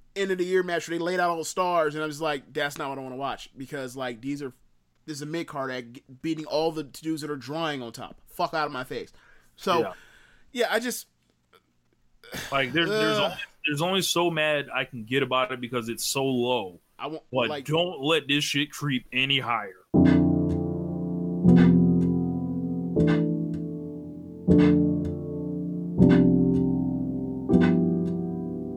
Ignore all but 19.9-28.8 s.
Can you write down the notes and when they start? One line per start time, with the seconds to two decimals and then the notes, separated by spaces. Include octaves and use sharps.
19.94 F2 D3 F3 C4 E4
21.44 F2 C3 F3 B3
22.96 E3 A3 D4
24.48 F2 D3 A3 D4
25.97 C2 C3 F3 B3 D4
27.49 G2 F3 B3 E4 G4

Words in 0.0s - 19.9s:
end of the year match where they laid out all the stars, and I was like, that's not what I want to watch because like these are this is a mid card act beating all the to dos that are drawing on top. Fuck out of my face. So Yeah. yeah, I just Like there's there's only, there's only so mad I can get about it because it's so low. I want But like don't let this shit creep any higher.